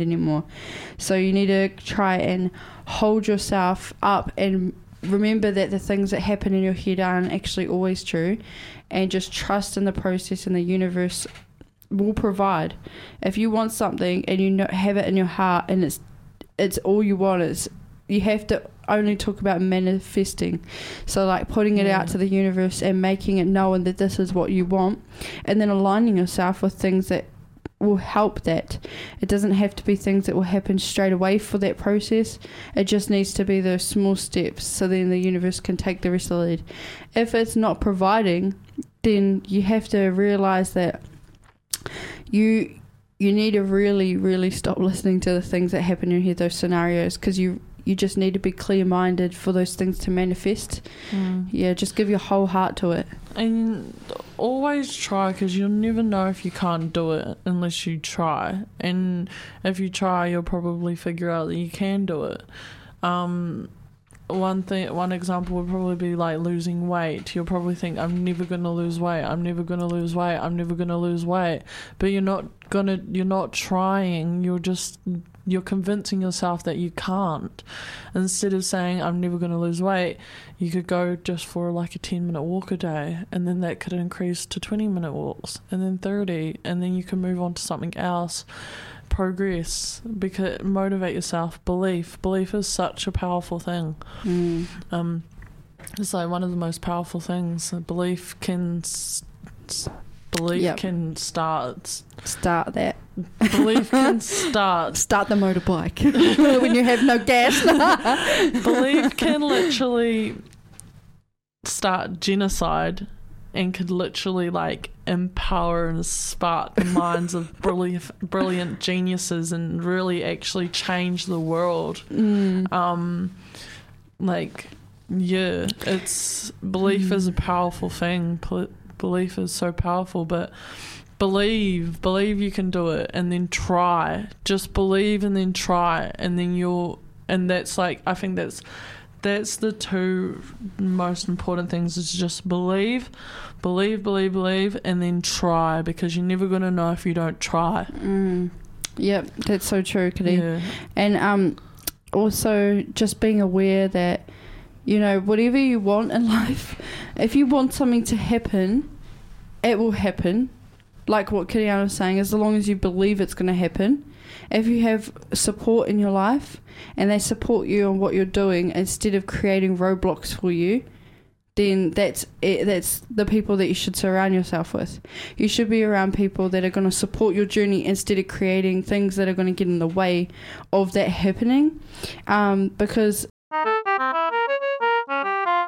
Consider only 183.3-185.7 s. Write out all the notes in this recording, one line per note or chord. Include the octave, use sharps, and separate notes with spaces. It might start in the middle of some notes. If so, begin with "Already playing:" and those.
D#4
A4
G4
C4
E4
A#4
C#5
C#5
A#4
C#4
G4
F4